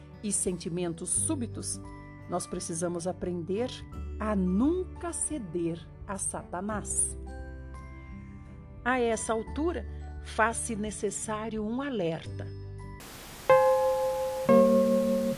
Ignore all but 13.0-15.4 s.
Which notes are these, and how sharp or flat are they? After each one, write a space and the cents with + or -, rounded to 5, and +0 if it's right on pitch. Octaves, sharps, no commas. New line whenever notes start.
C5 +0 G#5 +25
G3 +0 A#3 +0 C#5 -45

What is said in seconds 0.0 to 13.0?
e sentimentos súbitos. Nós precisamos aprender a nunca ceder a Satanás. A essa altura, faz-se necessário um alerta.